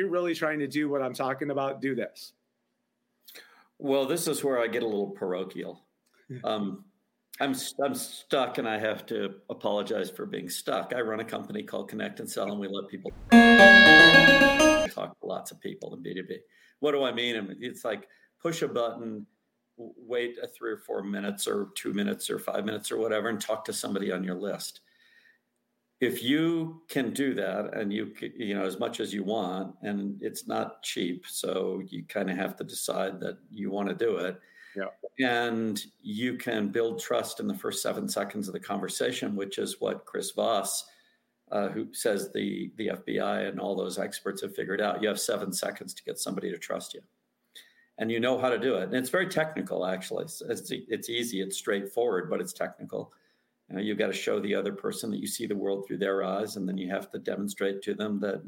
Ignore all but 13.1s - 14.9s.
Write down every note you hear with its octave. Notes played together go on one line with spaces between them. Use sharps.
A#3 C#5
G3
D#3
E3
C#4
C#4
C#4
D#4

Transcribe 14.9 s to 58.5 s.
talk to lots of people in B2B. What do I mean? It's like push a button, wait a three or four minutes, or two minutes, or five minutes, or whatever, and talk to somebody on your list. If you can do that, and you you know as much as you want, and it's not cheap, so you kind of have to decide that you want to do it yeah. And you can build trust in the first seven seconds of the conversation, which is what Chris Voss, uh, who says the, the FBI and all those experts have figured out. You have seven seconds to get somebody to trust you. And you know how to do it. And it's very technical, actually. It's, it's easy, it's straightforward, but it's technical. You know, you've got to show the other person that you see the world through their eyes, and then you have to demonstrate to them that